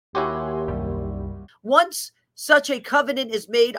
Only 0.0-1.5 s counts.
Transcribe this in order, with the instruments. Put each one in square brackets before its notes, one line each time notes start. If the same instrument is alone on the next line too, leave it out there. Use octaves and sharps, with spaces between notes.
[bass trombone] D#2 [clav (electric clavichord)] E4 F#4 G4 [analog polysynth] C#5 G#5 C6
[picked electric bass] C2 F#2 [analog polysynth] G3